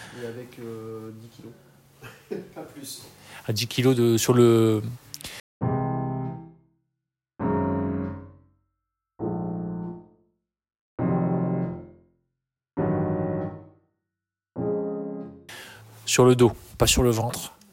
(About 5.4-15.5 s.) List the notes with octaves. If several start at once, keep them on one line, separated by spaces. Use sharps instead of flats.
C2 C3 E3 G#3
G#1 F#2 C#3
A#1 G#2 F3 A3
F1 F2 C3 D#3 F#3
A1 G2 D#3 F#3
F2 C#3 F3 G#3